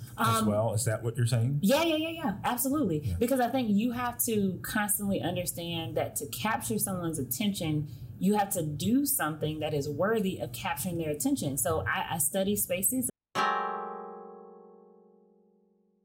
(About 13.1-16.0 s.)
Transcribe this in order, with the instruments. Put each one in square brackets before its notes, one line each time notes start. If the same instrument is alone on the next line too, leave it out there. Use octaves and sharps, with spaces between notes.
[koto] F#3 G#3 A3 G4 A#4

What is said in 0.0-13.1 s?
Um, as well? Is that what you're saying? yeah yeah yeah yeah. Absolutely. Because i think you have to constantly understand that to capture someone's attention you have to do something that is worthy of capturing their attention. So I, I study spaces.